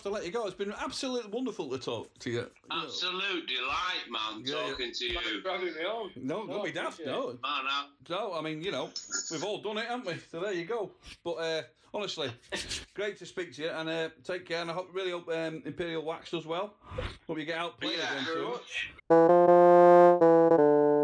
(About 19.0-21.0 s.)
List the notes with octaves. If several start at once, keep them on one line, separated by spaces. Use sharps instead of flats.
E3
F3
F3
E3
E3
D3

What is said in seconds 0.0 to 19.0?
to let you go. It's been absolutely wonderful to talk to you. Absolute delight, man, Yeah, yeah. talking to Thanks you. for having me on. No, don't be daft. appreciate No. Man, I, no. I mean, you know, we've all done it, haven't we? So there you go. But uh, honestly, great to speak to you, and uh, take care. And I hope really hope um, Imperial Wax does well. Hope you get out playing Yeah. again Very soon. much.